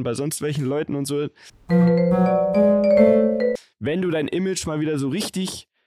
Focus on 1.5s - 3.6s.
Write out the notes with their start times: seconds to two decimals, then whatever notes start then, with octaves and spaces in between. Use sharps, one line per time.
1.70 F3 B4
1.87 B4
1.98 C5
2.12 F#3
2.26 D5
2.54 G#3 D5
2.84 D5
2.91 C#5
2.97 A3 C5
3.40 B4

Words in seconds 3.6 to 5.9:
Wenn du dein Image mal wieder so richtig